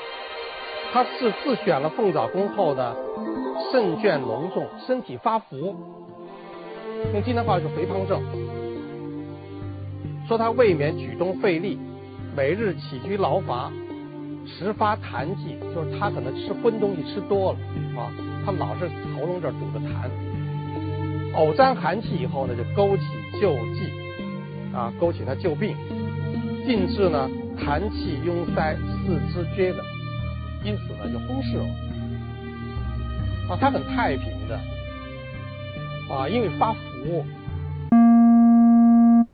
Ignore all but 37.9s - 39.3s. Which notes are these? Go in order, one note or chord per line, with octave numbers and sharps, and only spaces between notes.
A#3